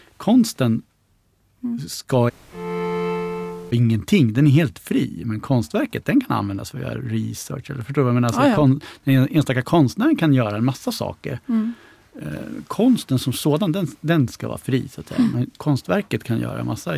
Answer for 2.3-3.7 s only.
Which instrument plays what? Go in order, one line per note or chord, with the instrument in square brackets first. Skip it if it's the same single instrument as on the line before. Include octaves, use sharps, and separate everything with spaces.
[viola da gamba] F3 A4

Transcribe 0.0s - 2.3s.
konsten mm. ska